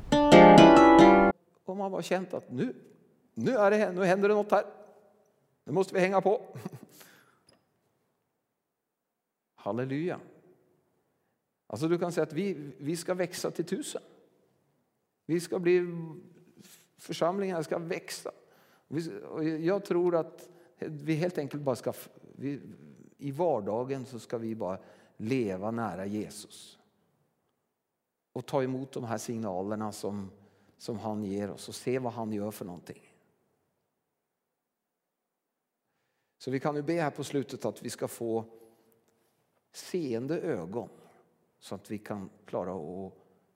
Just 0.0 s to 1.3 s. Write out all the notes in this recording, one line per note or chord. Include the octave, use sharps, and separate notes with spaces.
D4
F3 G#3 D4 G4
C#4 D4 E4 B4
E5
G3 F4